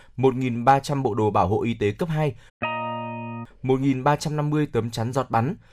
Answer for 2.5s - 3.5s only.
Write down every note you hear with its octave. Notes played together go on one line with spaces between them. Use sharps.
A#2 D#5 A#5